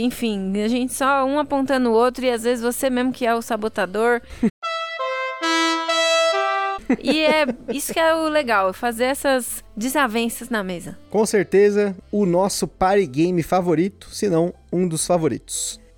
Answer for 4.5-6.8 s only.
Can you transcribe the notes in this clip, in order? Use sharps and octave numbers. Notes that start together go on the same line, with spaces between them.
E5
C5
E4
E5
G4